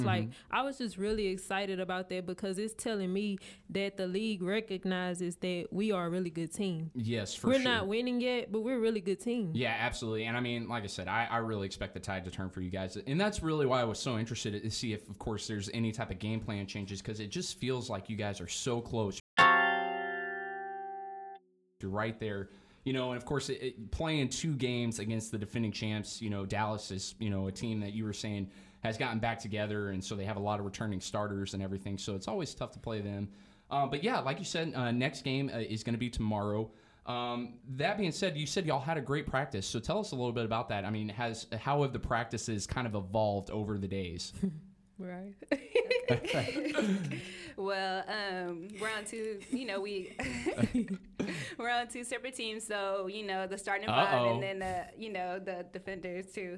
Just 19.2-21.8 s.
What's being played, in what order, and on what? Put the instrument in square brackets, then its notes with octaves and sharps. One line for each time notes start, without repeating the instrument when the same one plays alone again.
[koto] F#3 C4 C#5 [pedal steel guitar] G4 F5 A5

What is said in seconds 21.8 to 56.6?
You're right there. You know, and of course, it, it, playing two games against the defending champs, you know, Dallas is, you know, a team that you were saying has gotten back together. And so they have a lot of returning starters and everything. So it's always tough to play them. Um, but yeah, like you said, uh, next game uh, is going to be tomorrow. Um, that being said, you said y'all had a great practice. So tell us a little bit about that. I mean, has how have the practices kind of evolved over the days? Right. well, um, we're on two. You know, we we're on two separate teams. So you know, the starting 5 Uh-oh. and then the you know the defenders too.